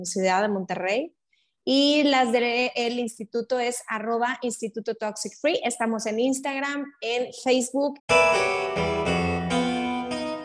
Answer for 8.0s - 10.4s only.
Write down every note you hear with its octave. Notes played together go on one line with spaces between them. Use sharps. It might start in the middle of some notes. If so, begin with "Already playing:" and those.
A#3 B4 D5 E5 G#5
F#4 G4 C#5
E2 G3
F2 F#4
B3 F4 G5
D#4